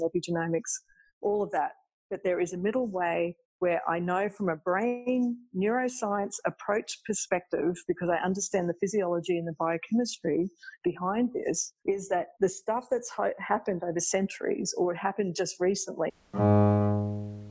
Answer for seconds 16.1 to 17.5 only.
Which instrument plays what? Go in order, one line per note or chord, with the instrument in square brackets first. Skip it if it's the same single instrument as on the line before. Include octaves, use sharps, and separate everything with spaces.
[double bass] G#2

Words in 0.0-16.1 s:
epigenomics, all of that. But there is a middle way where I know from a brain neuroscience approach perspective, because I understand the physiology and the biochemistry behind this, is that the stuff that's ho- happened over centuries or happened just recently,